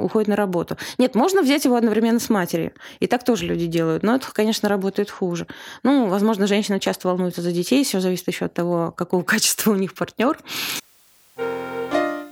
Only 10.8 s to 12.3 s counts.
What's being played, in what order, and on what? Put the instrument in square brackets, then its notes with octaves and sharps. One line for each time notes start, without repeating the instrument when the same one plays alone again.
[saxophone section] F2 C3 A#4
[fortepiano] D4 F4 D#5